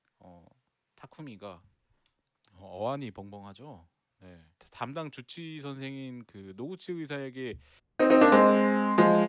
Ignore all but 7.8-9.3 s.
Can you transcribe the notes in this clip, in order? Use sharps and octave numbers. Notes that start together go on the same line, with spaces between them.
C4 D#4
C4 D#4
A#3 D4
G#3 C4
F3 G#3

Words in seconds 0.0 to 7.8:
어, 타쿠미가 어, 어안이 벙벙하죠. 네. 담당 주치 선생인 그 노구치 의사에게